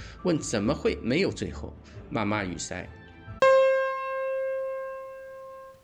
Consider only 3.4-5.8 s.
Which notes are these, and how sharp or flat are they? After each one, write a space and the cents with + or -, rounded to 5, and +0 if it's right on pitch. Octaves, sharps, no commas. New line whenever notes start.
C5 +25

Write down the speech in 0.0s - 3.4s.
问怎么会没有最后，妈妈语塞。